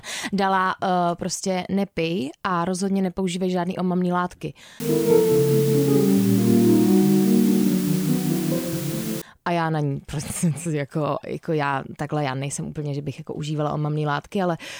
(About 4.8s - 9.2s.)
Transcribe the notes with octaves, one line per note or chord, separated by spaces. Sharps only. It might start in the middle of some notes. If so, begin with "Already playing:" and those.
Already playing: D#3 G#3 B3 A4 A#4
E4
A#4
F3 A4
C#3
A3
C#4
G#4
G3 G4
A#2
A#3 F4
F4
D#4
G3 F#4
D3
A#3
D4
F#3
D#3
B3
E4
F3 C5
D3
A3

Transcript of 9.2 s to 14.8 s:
a já na ní prostě jako, jako já, takhle já nejsem úplně, že bych jako užívala omamné látky, ale